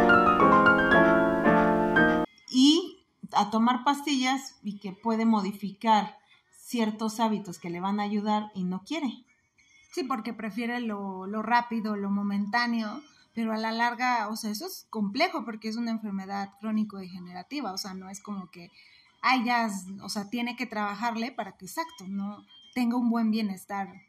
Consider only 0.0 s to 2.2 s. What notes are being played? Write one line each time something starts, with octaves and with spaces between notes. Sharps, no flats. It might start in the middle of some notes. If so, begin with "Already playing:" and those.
Already playing: F#3 A#3 D4 F4
F6
E6
D#6
E3 G#3 C4 C#6
C6
F6
G6
F3 A3 C#4 E4 G#6
F3 A3 D4 F4
F3 A#3 D#4 G6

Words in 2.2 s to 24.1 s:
y a tomar pastillas y que puede modificar ciertos hábitos que le van a ayudar y no quiere. Sí, porque prefiere lo, lo rápido, lo momentáneo, pero a la larga, o sea, eso es complejo porque es una enfermedad crónico-degenerativa, o sea, no es como que ay, ya, o sea, tiene que trabajarle para que, exacto, no tenga un buen bienestar